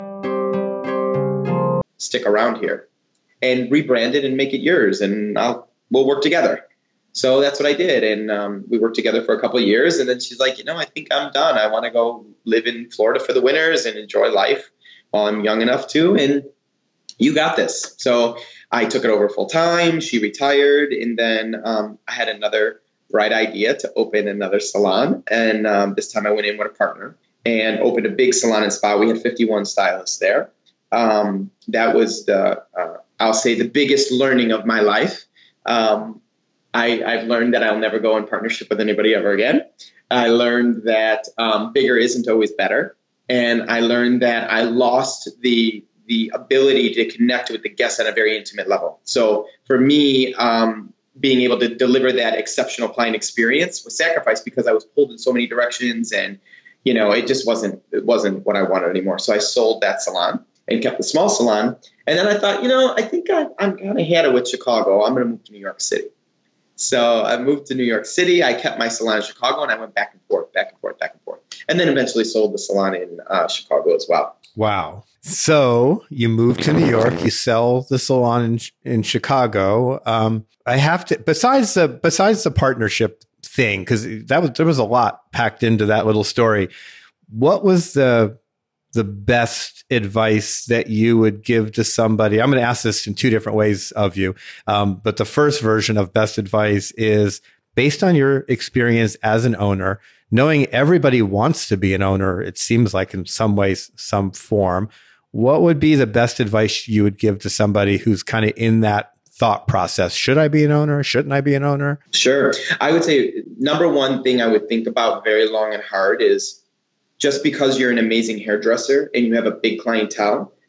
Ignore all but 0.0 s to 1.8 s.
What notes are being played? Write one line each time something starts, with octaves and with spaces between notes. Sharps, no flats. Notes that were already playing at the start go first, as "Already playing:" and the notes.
Already playing: G3
C4 G4 C#5
G3
C4 G4 C#5
C#3
F3 A#3 F4 G#4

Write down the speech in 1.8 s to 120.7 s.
stick around here and rebrand it and make it yours, and I'll, we'll work together. So that's what I did, and um, we worked together for a couple of years. And then she's like, you know, I think I'm done. I want to go live in Florida for the winters and enjoy life I'm young enough to. And you got this. So I took it over full time. She retired, and then um, I had another bright idea to open another salon. And um, this time I went in with a partner and opened a big salon and spa. We had 51 stylists there. Um, that was the, uh, I'll say, the biggest learning of my life. Um, I, I've learned that I'll never go in partnership with anybody ever again. I learned that um, bigger isn't always better, and I learned that I lost the the ability to connect with the guests at a very intimate level. So for me, um, being able to deliver that exceptional client experience was sacrificed because I was pulled in so many directions, and you know it just wasn't it wasn't what I wanted anymore. So I sold that salon and kept the small salon. And then I thought, you know, I think I, I'm kind of had it with Chicago. I'm going to move to New York City. So I moved to New York City. I kept my salon in Chicago, and I went back and forth, back and forth, back and forth, and then eventually sold the salon in uh, Chicago as well. Wow. So you moved to New York. You sell the salon in, in Chicago. Um, I have to besides the besides the partnership thing because that was there was a lot packed into that little story. What was the the best advice that you would give to somebody? I'm going to ask this in two different ways of you. Um, but the first version of best advice is based on your experience as an owner, knowing everybody wants to be an owner, it seems like in some ways, some form. What would be the best advice you would give to somebody who's kind of in that thought process? Should I be an owner? Shouldn't I be an owner? Sure. I would say number one thing I would think about very long and hard is just because you're an amazing hairdresser and you have a big clientele